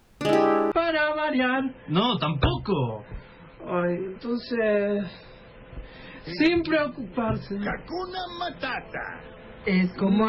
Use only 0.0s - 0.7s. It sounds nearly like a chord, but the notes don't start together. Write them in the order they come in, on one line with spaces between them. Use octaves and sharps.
D4 G#3 E4 G4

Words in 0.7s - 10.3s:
para variar. No, tampoco. Ay, entonces... Sin preocuparse. Hakuna Matata. Es como